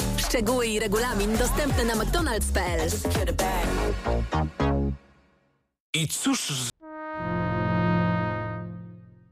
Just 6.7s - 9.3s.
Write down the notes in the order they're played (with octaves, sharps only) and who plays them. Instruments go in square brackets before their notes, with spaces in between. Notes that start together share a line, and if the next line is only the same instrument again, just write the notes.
[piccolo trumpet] D#4
[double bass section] F1 A2 F3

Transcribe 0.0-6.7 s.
Szczegóły i regulamin dostępne na mcdonalds.pl. I cóż,